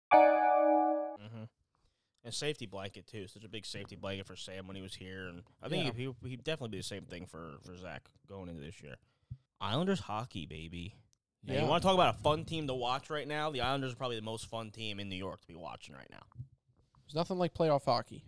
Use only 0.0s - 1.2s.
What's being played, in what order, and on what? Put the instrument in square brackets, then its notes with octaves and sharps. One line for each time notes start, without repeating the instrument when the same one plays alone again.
[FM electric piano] D#4 D5 F#5 G#5 D6